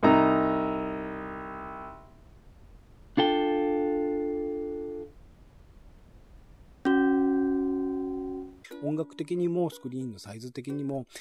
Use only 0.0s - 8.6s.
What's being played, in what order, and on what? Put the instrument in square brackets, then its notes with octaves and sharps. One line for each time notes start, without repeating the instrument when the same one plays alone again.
[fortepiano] C2 D#4 A#5
[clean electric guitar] D4 F4 A4 G5
[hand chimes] C#4 F#4